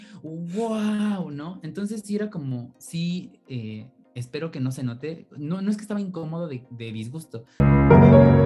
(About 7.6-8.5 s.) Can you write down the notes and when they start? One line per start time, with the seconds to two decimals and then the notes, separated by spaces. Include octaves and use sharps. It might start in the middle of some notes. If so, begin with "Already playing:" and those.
Already playing: C#2 C#3 G#3
7.90 F#2 C#3 F#3 A#3 C#4 A#4
8.12 C#5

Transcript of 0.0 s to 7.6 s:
wow, ¿no? Entonces sí era como, sí, eh, espero que no se note, no, no es que estaba incómodo de, de disgusto,